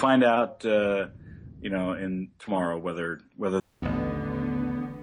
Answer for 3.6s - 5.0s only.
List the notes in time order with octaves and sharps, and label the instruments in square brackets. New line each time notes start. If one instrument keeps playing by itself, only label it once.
[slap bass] A1 D#2 [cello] D3 F#3 [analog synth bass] B3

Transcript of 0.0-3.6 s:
find out. Uh, you know, in tomorrow, whether, whether